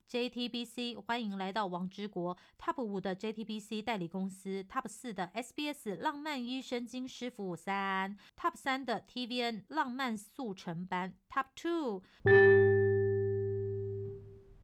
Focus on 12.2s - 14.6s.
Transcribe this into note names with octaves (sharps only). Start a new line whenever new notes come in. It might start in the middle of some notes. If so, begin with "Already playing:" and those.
G#2 G4 A6